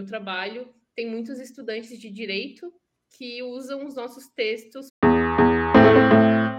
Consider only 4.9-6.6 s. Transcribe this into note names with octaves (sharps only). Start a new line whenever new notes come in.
E2
E2
A2 C4
A3
C4
A2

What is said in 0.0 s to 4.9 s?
eu trabalho, tem muitos estudantes de direito que usam os nossos textos